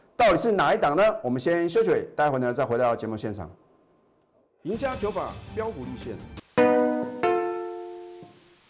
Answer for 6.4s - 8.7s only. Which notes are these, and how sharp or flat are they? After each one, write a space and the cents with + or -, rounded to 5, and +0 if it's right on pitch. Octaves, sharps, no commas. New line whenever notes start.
B3 +0 D#4 -20 B4 -15
F4 +15 A4 +15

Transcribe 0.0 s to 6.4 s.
到底是哪一档呢？我们先休息，待会呢再回到节目现场。赢家九法标股立线，